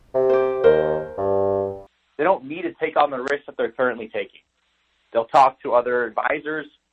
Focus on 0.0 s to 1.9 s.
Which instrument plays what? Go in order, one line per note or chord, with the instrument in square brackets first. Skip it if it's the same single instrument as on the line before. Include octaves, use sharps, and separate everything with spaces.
[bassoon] C3
[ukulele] G4 C5
[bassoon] D#2 [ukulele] A#4 C5
[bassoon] G2